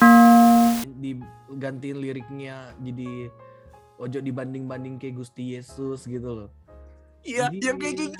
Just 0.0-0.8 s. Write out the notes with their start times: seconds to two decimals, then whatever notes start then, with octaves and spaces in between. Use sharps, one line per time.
0.02 A#3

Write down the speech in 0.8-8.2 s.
digantiin liriknya jadi ojo dibanding-banding ke Gusti Yesus gitu loh. Iya, yang kayak gitu.